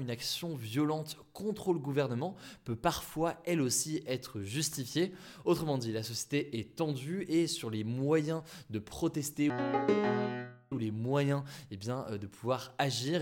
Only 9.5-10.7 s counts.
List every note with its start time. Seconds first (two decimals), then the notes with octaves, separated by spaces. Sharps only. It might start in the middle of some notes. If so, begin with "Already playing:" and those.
Already playing: B2
9.58 C#4
9.74 G#4
9.88 G#3
10.04 B2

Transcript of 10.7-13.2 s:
ou les moyens eh bien, euh, de pouvoir agir,